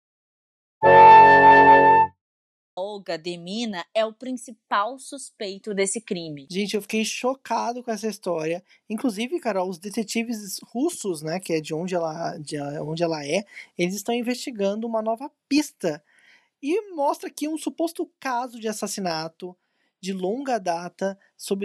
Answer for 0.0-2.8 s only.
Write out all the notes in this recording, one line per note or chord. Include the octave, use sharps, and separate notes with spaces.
F#2 C#3 A5